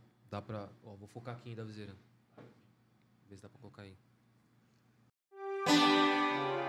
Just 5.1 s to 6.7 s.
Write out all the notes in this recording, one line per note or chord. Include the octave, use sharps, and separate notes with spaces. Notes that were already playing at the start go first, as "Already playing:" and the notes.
G4 D6
B3 D4
C#3 F4